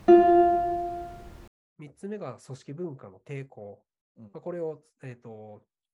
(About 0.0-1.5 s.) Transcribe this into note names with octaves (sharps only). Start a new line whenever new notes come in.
F4